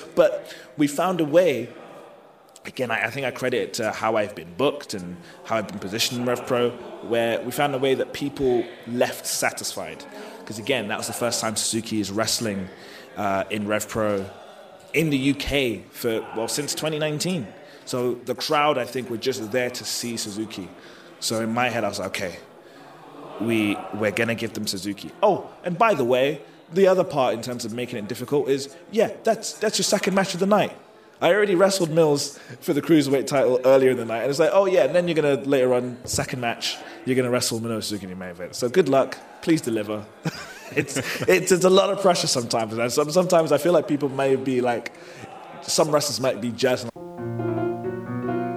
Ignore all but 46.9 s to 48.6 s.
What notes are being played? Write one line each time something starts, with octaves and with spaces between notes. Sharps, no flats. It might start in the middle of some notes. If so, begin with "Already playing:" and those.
F3
A#2
F3 F4
E4
F4
A#2
F#3 F#4
B2
F#4
F#3 F4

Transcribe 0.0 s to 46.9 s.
But we found a way. Again, I, I think I credit it to how I've been booked and how I've been positioned in Rev Pro, where we found a way that people left satisfied. Because again, that was the first time Suzuki is wrestling uh, in Rev Pro in the UK for well since 2019. So the crowd, I think, were just there to see Suzuki. So in my head, I was like, okay, we we're gonna give them Suzuki. Oh, and by the way, the other part in terms of making it difficult is, yeah, that's that's your second match of the night. I already wrestled Mills for the cruiserweight title earlier in the night, and it's like, oh yeah, and then you're gonna later on second match, you're gonna wrestle Minoru Suzuki in your main event. So good luck, please deliver. it's, it's it's a lot of pressure sometimes, and sometimes I feel like people may be like, some wrestlers might be judged and